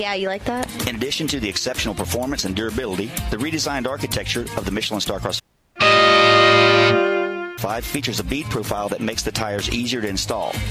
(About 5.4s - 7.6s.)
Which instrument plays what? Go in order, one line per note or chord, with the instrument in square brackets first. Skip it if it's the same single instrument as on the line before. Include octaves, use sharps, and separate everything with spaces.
[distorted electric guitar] A2 [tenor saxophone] G3 [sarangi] F4 [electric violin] D#5